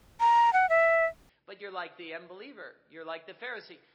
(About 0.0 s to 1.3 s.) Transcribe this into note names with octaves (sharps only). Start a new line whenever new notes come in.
A#5
F#5
E5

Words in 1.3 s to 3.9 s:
but you're like the unbeliever. You're like the Pharisee.